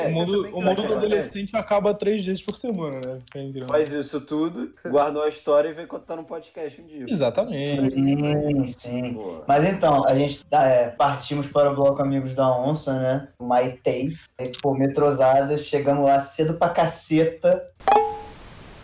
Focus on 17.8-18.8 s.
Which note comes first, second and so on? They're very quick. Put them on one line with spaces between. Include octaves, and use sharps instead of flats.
G5 G#5 A4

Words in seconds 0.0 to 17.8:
O mundo, também o mundo do adolescente acaba três vezes por semana, né? Faz isso tudo, guarda uma história e vem contar no podcast um dia. Exatamente. Sim, sim. Mas então, a gente tá, é, partimos para o bloco Amigos da Onça, né? O Maitei. Aí, pô, metrosadas, chegamos lá cedo pra caceta.